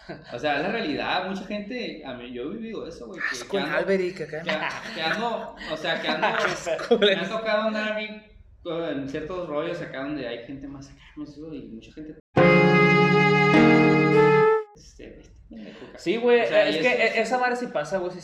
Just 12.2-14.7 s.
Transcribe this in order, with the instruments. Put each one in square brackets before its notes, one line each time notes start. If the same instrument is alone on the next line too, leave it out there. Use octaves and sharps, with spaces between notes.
[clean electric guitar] D3 F#3 [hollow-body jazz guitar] F3 [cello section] G#4
[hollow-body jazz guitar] A#3 D#4
[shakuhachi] A4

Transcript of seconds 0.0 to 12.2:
O sea, es la realidad, mucha gente, a mí, yo he vivido eso, güey. que- que Con ando- que, que ando, o sea, que ando, me ha tocado andar a mí en ciertos rollos acá donde hay gente más acá, no sé, y mucha gente te